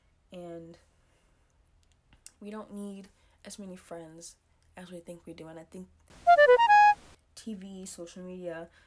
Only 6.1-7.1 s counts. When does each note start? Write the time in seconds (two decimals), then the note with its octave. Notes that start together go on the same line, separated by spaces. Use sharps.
6.27 F5
6.37 D5
6.48 B4
6.58 A#5
6.68 G#5